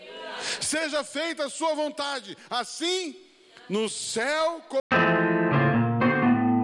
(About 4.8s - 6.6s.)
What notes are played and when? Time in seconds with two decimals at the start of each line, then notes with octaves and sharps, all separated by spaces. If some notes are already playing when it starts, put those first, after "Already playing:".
4.92 E3 F3 G#3 A3 C4
5.51 A2 C#3 A#3 C4 F4
5.73 A#2
6.01 D3 B3 C4 F#4 C5
6.22 A2 B3